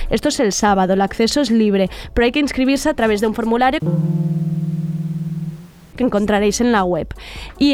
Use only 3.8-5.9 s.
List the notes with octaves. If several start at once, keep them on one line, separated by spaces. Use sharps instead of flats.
D#3 F3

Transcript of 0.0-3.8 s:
Esto es el sábado, el acceso es libre, pero hay que inscribirse a través de un formulario